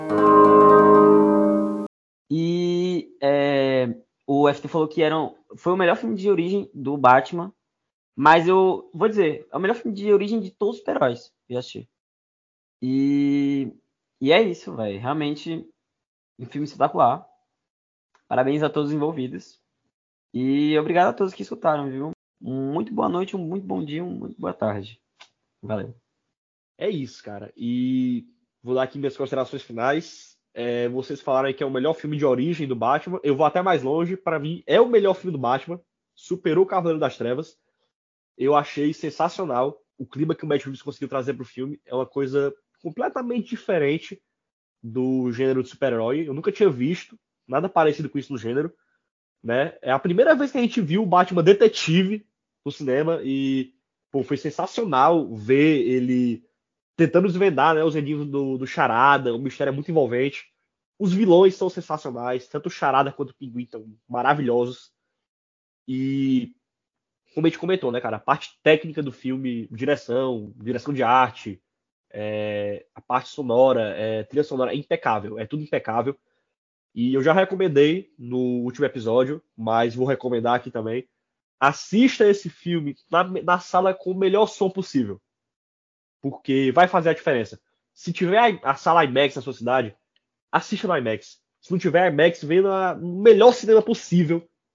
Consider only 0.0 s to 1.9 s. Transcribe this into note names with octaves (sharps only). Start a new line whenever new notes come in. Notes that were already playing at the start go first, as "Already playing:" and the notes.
Already playing: D#3
G#2
C4
G3
G#2 C4
D#3
D#4
G#2
G3 D4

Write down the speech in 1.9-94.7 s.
E é, o FT falou que era um, foi o melhor filme de origem do Batman. Mas eu vou dizer, é o melhor filme de origem de todos os super-heróis que eu assisti. E, e é isso, velho. Realmente, um filme espetacular. Parabéns a todos os envolvidos. E obrigado a todos que escutaram, viu? Muito boa noite, um muito bom dia, um muito boa tarde. Valeu. É isso, cara. E vou dar aqui minhas considerações finais. É, vocês falaram que é o melhor filme de origem do Batman. Eu vou até mais longe. Para mim, é o melhor filme do Batman. Superou o Cavaleiro das Trevas. Eu achei sensacional o clima que o Matt Reeves conseguiu trazer para o filme. É uma coisa completamente diferente do gênero de super-herói. Eu nunca tinha visto nada parecido com isso no gênero. Né? É a primeira vez que a gente viu o Batman detetive no cinema e pô, foi sensacional ver ele tentando desvendar né, os enigmas do, do Charada. O mistério é muito envolvente. Os vilões são sensacionais, tanto o Charada quanto o Pinguim estão maravilhosos. E como a gente comentou, né, cara, a parte técnica do filme, direção, direção de arte, é, a parte sonora, é, trilha sonora é impecável, é tudo impecável. E eu já recomendei no último episódio, mas vou recomendar aqui também. Assista esse filme na, na sala com o melhor som possível. Porque vai fazer a diferença. Se tiver a, a sala IMAX na sua cidade, assista no IMAX. Se não tiver IMAX, vê no melhor cinema possível.